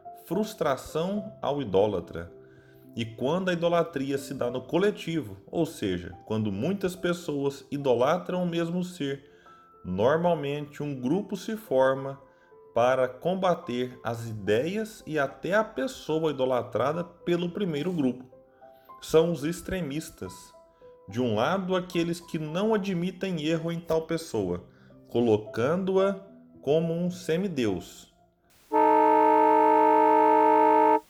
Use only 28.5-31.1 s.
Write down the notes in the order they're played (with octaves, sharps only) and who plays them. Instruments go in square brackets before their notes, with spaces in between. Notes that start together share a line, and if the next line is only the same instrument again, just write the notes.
[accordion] D#4 A4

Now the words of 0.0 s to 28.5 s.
frustração ao idólatra. E quando a idolatria se dá no coletivo, ou seja, quando muitas pessoas idolatram o mesmo ser, normalmente um grupo se forma para combater as ideias e até a pessoa idolatrada pelo primeiro grupo. São os extremistas. De um lado, aqueles que não admitem erro em tal pessoa, colocando-a como um semideus.